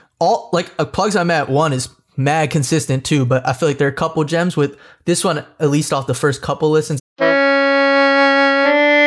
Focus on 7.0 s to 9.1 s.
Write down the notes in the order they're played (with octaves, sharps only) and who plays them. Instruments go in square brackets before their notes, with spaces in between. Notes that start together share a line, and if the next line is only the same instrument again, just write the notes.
[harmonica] E3 C#4
D4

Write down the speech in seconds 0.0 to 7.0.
all like uh, plugs I'm at one is mad consistent too, but I feel like there are a couple gems with this one at least off the first couple listens.